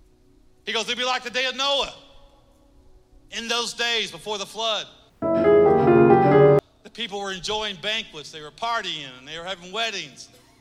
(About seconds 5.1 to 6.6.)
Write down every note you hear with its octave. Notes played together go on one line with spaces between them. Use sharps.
F#1 E4
F3
G#4
F#1
D#2 G4
C#3
F4
C#3
F#3 G4
D3
G#4
D3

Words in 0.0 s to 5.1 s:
He goes, It'll be like the day of Noah. In those days before the flood,